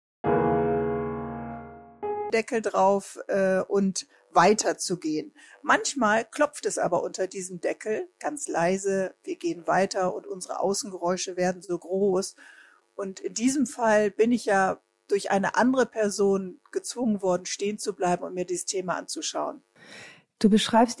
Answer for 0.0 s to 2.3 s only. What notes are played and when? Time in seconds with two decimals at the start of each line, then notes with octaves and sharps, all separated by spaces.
0.24 D#2 C#3 E3 A#3 G#4
2.03 G#4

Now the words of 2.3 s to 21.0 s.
Deckel drauf äh, und weiterzugehen. Manchmal klopft es aber unter diesem Deckel ganz leise. Wir gehen weiter und unsere Außengeräusche werden so groß. Und in diesem Fall bin ich ja durch eine andere Person gezwungen worden, stehen zu bleiben und mir dieses Thema anzuschauen. Du beschreibst